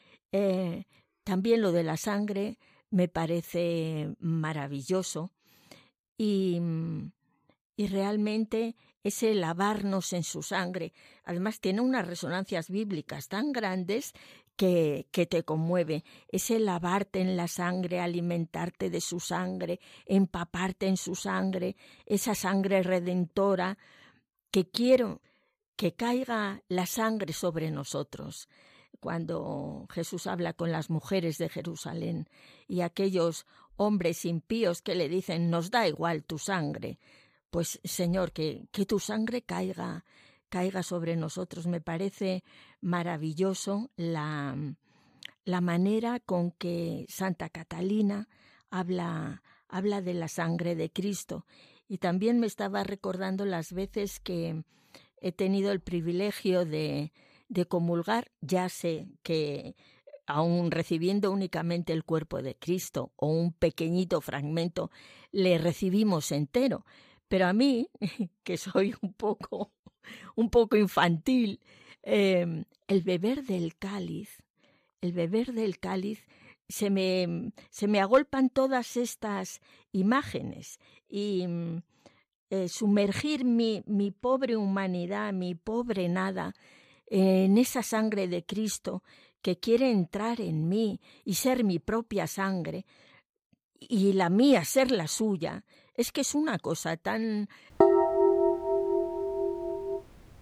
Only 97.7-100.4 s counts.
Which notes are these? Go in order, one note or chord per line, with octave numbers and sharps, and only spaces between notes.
F4 G4 E5 A#5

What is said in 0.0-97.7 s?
Eh, también lo de la sangre me parece maravilloso y, y realmente ese lavarnos en su sangre, además tiene unas resonancias bíblicas tan grandes que, que, te conmueve, ese lavarte en la sangre, alimentarte de su sangre, empaparte en su sangre, esa sangre redentora, que quiero que caiga la sangre sobre nosotros. Cuando Jesús habla con las mujeres de Jerusalén y aquellos hombres impíos que le dicen nos da igual tu sangre, pues Señor, que, que tu sangre caiga, caiga sobre nosotros. Me parece maravilloso la, la manera con que Santa Catalina habla, habla de la sangre de Cristo. Y también me estaba recordando las veces que he tenido el privilegio de, de comulgar, ya sé que aun recibiendo únicamente el cuerpo de Cristo o un pequeñito fragmento, le recibimos entero. Pero a mí, que soy un poco, un poco infantil, em, el beber del cáliz, el beber del cáliz, se me, se me agolpan todas estas imágenes y eh, sumergir mi, mi pobre humanidad, mi pobre nada, en esa sangre de Cristo que quiere entrar en mí y ser mi propia sangre, y la mía ser la suya, es que es una cosa tan...